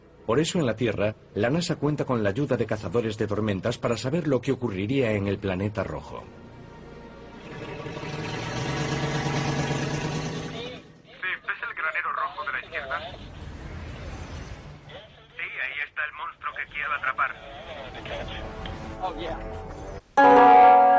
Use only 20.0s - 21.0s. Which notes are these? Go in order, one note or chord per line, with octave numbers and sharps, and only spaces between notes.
C#4
B3
B4
A#3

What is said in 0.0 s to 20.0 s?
Por eso en la Tierra, la NASA cuenta con la ayuda de cazadores de tormentas para saber lo que ocurriría en el planeta rojo. atrapar.